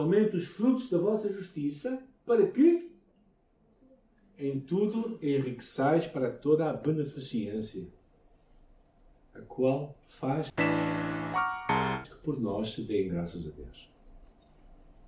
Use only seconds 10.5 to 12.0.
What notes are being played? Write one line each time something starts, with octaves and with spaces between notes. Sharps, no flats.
A1 E3 D4 B6 E7
F#5 A#5 C#6 D6 F6
C2 G#4 A5 A#5 C6 C#7